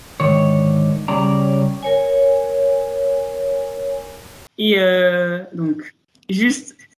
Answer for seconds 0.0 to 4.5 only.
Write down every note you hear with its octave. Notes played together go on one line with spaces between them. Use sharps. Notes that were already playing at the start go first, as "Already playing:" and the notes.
G#2 D3 D#3 C#5
C#3 G3 C#4 D5 A#5
A#4 C#5 G#5